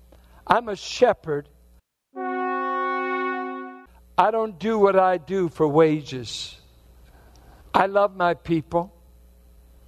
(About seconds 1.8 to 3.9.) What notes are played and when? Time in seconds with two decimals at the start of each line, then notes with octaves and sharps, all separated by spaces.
2.16 C4 F#4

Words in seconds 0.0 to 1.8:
I'm a shepherd.